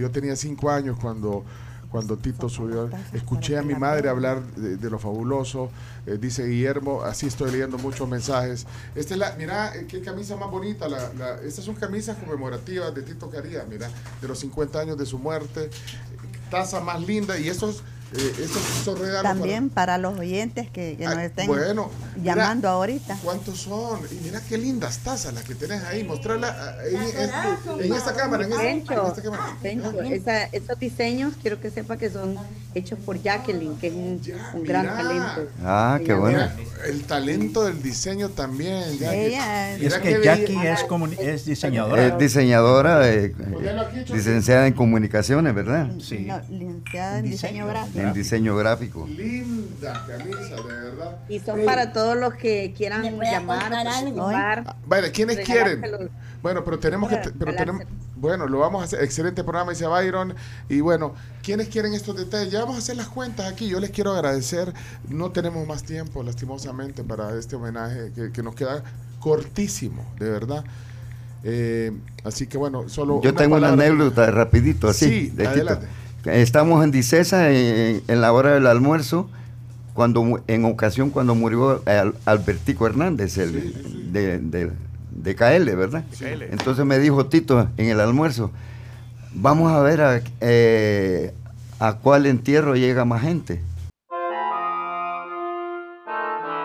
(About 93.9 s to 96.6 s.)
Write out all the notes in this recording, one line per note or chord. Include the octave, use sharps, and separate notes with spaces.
F4 C5
A3 F#4 G#5 A#5 B5
F3 C4 F5 C6 D6 D#6
F4
A3 A#3 C#4 D#4 F4 A4
D3 E3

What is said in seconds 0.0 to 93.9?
Yo tenía cinco años cuando, cuando Tito subió. Escuché a mi madre hablar de, de lo fabuloso. Eh, dice Guillermo, así estoy leyendo muchos mensajes. Esta es la, mira, eh, qué camisa más bonita. La, la- estas son camisas conmemorativas de Tito Carías, mira, de los 50 años de su muerte. Taza más linda y estos, eh, regalos. También para los oyentes que, que nos Ay, estén bueno, mira, llamando ahorita. ¿Cuántos son? Y mira qué lindas tazas las que tenés ahí. Mostrarla ah, en, en esta cámara. En esta, en Pencho, esta cámara. Pencho, esa- estos diseños quiero que sepa que son hechos por Jacqueline, que es un, un gran talento. Ah, qué bueno. El talento del diseño también. Ella- Es que Jackie bella- es, comuni- es diseñadora. Es diseñadora, eh, licenciada en comunicaciones, ¿verdad? Sí. No, licenciada en diseño gráfico. En diseño gráfico. Linda camisa, de verdad. Y son para todos los que quieran ¿Me voy a llamar, participar. Vale, ¿quiénes quieren? Bueno, pero tenemos que. Pero tenemos, bueno, lo vamos a hacer. Excelente programa, dice Byron. Y bueno, ¿quiénes quieren estos detalles? Ya vamos a hacer las cuentas aquí. Yo les quiero agradecer. No tenemos más tiempo, lastimosamente, para este homenaje que, que nos queda cortísimo, de verdad. Eh, así que bueno, solo. Yo tengo una palabra. anécdota rapidito, así. Sí, de adelante. Estamos en Dicesa en, en la hora del almuerzo, cuando en ocasión cuando murió Al- Albertico Hernández, el de, de, de KL, ¿verdad? Entonces me dijo Tito en el almuerzo, vamos a ver a, eh, a cuál entierro llega más gente,